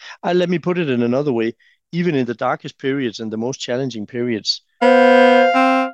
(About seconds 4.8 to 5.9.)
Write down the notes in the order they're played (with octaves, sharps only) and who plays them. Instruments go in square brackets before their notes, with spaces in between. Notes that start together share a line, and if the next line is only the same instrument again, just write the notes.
[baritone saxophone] B3 [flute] C5 [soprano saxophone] F5
[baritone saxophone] C4